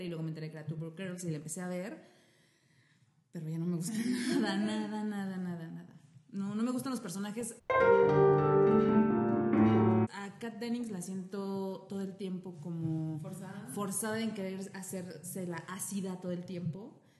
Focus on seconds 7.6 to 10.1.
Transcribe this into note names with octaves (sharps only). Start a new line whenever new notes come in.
C5
G3 A#4
D3
G4
D3
A4
G3
A3 A4
A3
A#2
A#2
A2
F#3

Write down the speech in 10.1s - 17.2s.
A Kat Dennings la siento todo el tiempo como ¿Forzada? forzada en querer hacerse la ácida todo el tiempo.